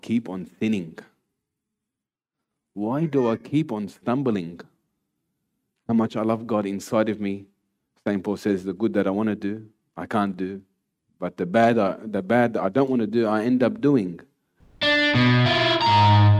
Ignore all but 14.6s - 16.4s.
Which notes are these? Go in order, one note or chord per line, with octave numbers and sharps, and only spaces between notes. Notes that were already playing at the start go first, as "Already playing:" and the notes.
D4
B2
E4 F4
G#2 A#5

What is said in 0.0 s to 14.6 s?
keep on sinning? Why do I keep on stumbling? How much I love God inside of me. St. Paul says, the good that I want to do, I can't do. But the bad, I, the bad that I don't want to do, I end up doing.